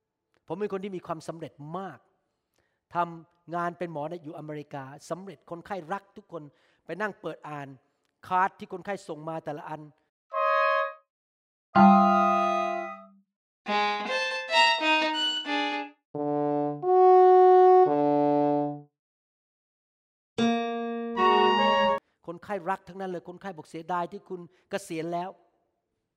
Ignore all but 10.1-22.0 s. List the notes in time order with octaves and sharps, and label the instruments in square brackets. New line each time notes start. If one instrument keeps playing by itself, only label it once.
[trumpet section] C#5 D#5 C6 D#6
[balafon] G3 A5 [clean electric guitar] F4 [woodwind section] E5 D#6 [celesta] G5
[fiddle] G#3
C5 A5
E5 A#5
D#4
F#6
D4 G#4
[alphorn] D3
F#4
D3
[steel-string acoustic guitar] A#3
[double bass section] G#3 [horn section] F#4 [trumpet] A#5
[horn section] C#5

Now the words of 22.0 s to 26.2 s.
คนไข้รักทั้งนั้นเลยคนไข้บอกเสียดายที่คุณกเกษียณแล้ว